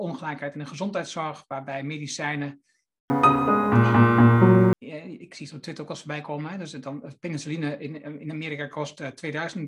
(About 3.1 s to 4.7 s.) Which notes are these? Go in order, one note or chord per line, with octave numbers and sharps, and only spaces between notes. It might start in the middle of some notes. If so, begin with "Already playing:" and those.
Already playing: C#3 B3
C#3 D#6
G#3
A#2
A#2
A#2
F#3